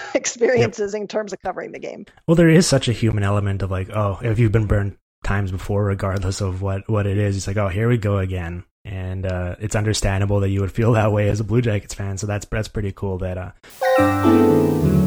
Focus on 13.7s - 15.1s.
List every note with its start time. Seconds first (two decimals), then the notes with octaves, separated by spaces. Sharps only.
13.81 C5 F#5 G5 A#6
13.95 G2 D4 D6 E6
14.23 A3 B3 C4 E4 G#4 A4
14.50 D#3
14.81 E2 D3 F#3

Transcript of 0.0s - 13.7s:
experiences yep. in terms of covering the game. Well, there is such a human element of like, oh, if you've been burned times before, regardless of what, what it is, it's like, oh, here we go again. And uh, it's understandable that you would feel that way as a Blue Jackets fan. So that's that's pretty cool that uh,